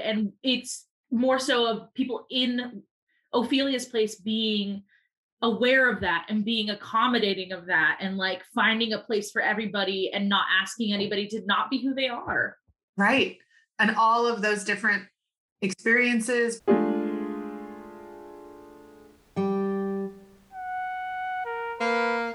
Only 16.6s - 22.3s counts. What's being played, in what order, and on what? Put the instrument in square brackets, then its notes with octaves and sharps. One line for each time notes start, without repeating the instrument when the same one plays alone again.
[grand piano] G#3 A3 D4 F4 G#4
[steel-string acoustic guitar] G3 G5
[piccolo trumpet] F#5
A#4
[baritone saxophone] A#3 [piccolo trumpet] B4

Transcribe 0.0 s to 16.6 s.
And it's more so of people in Ophelia's place being aware of that and being accommodating of that and like finding a place for everybody and not asking anybody to not be who they are. Right. And all of those different experiences,